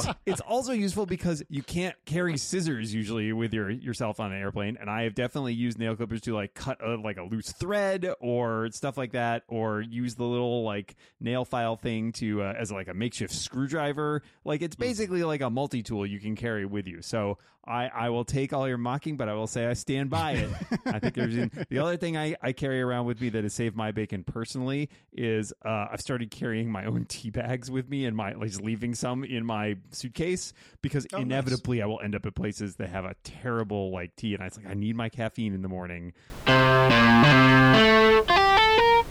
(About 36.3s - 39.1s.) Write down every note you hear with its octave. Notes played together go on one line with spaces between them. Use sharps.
C3
A#2
D3
C3
A3
F4
G4
A4
A#4